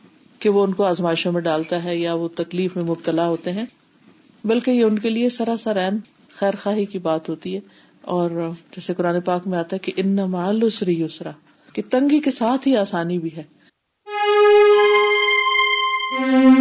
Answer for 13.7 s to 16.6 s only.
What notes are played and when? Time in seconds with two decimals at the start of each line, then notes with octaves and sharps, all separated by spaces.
14.05 G#4
14.66 C6
16.10 C4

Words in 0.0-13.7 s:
کہ وہ ان کو آزمائشوں میں ڈالتا ہے یا وہ تکلیف میں مبتلا ہوتے ہیں، بلکہ یہ ان کے لیے سراسر عین خیر خواہی کی بات ہوتی ہے۔ اور جیسے قرآن پاک میں آتا ہے کہ ان مال یسرا، کہ تنگی کے ساتھ ہی آسانی بھی ہے۔